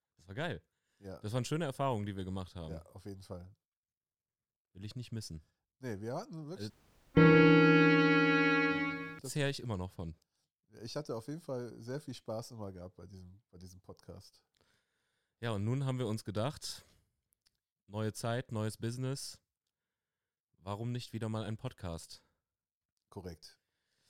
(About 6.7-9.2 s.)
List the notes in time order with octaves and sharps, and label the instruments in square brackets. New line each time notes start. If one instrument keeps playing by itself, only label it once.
[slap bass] E3 [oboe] C#4 [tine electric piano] D4 A#4